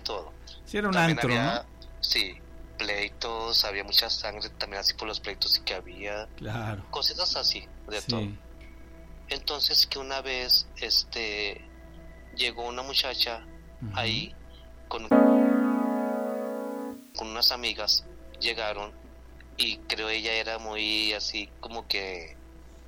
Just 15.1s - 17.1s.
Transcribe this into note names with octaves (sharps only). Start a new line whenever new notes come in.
A3 B3 C#4 A4 D#5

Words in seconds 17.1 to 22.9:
con unas amigas, llegaron y creo ella era muy así como que